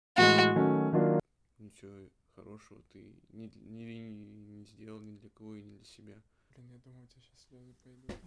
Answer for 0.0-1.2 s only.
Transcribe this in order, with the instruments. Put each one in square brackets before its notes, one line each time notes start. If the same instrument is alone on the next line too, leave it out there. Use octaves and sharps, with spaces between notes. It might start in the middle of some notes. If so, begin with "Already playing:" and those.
[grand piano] A2 E3 G#3 [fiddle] F#4
[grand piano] D#3 F#3 A3 C#4
D#3 F#3 A#3 D4 F4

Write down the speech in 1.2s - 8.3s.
ничего хорошего ты не, не, не сделал ни для кого и не для себя. Блин, я думаю, у тебя сейчас слезы пойдут.